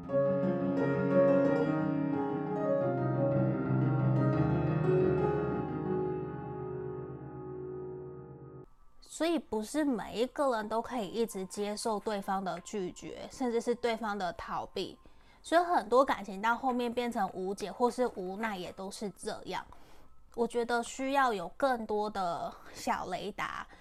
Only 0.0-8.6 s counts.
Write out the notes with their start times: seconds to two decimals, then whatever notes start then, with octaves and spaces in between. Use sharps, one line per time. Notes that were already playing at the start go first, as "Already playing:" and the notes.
Already playing: F2
0.09 C#3 C#5
0.25 F#2
0.43 F3
0.60 F#2
0.77 C#3 A#4
0.93 F#2
1.10 F3 C#5
1.28 F#2 C5
1.45 D#3 A#4
1.56 A#4
1.61 D#3
1.67 D#4
1.78 F#2
1.95 F#2
2.12 D#3 G#4
2.29 D#3
2.46 F#2 G#4
2.56 D#5
2.63 F#2 C#5
2.80 C3 F4
2.97 C2 D#4
3.14 D#3 C#4
3.31 C2
3.48 C3
3.65 C2
3.81 D#3
3.99 C2
4.15 C#3 D#4
4.33 D#2
4.49 F3
4.67 D#2
4.84 C#3 F#4
5.00 D#2
5.18 F3 G#4
5.34 D#2
5.52 D#3
5.68 D#3
5.85 F2 F#4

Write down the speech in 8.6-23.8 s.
所以不是每一个人都可以一直接受对方的拒绝，甚至是对方的逃避。所以很多感情到后面变成无解或是无奈，也都是这样。我觉得需要有更多的小雷达